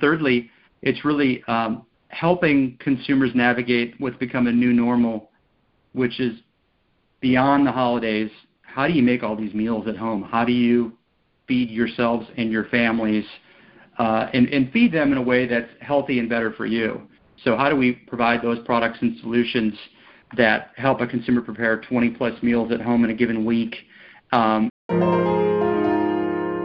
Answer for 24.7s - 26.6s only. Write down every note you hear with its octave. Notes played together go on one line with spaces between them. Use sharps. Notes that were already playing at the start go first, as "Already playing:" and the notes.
G#2 F3 G#3 A#4
C5
A#4
G#4
F4
D#4
F4